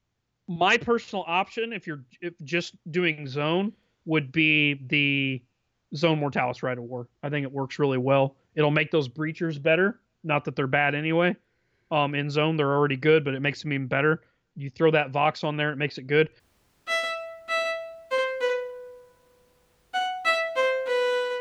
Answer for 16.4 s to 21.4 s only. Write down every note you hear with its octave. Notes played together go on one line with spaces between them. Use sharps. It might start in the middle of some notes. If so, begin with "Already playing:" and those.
E5
E5
C5
B4
F#5
E5
C5
B4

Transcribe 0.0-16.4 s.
my personal option, if you're if just doing zone, would be the zone mortalis right of war. I think it works really well. It'll make those breachers better. Not that they're bad anyway. Um, in zone, they're already good, but it makes them even better. You throw that Vox on there, it makes it good.